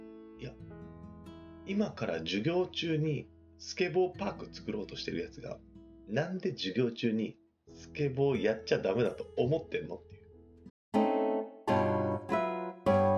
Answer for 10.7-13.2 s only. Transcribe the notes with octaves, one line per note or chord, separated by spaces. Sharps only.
A3 C4 C#4 D#4
G2 B2 D#4 F4 C#5 A5
F#3 F4 B4 E5
G2 G3 B3 C#5